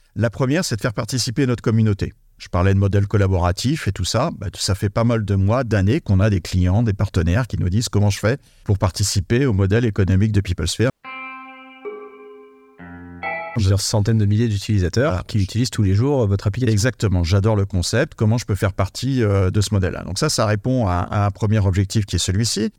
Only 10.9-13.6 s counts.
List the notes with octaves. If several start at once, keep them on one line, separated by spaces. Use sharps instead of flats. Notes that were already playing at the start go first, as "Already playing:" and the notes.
C4
G#4
F2
E5 G5 G#5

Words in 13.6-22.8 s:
Plusieurs centaines de milliers d'utilisateurs qui utilisent tous les jours euh, votre application. Exactement, j'adore le concept, comment je peux faire partie euh, de ce modèle-là? Donc ça, ça répond à, à un premier objectif qui est celui-ci.